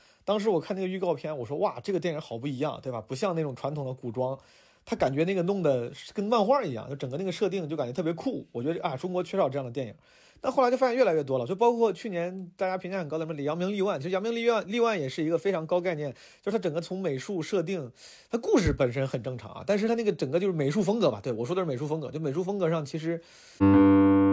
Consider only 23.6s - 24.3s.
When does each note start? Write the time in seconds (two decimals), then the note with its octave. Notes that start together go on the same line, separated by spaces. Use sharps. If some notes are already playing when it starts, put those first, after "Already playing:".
Already playing: G2
23.73 G2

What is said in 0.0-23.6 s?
当时我看那个预告片，我说哇，这个电影好不一样，对吧？不像那种传统的古装。他感觉那个弄的跟漫画一样，就整个那个设定就感觉特别酷。我觉得啊，中国缺少这样的电影。但后来就发现越来越多了，就包括去年大家评价很高的什么《李阳明立万》，其实《扬名立万》立万也是一个非常高概念，就是它整个从美术设定，它故事本身很正常啊，但是它那个整个就是美术风格吧，对我说的是美术风格，就美术风格上其实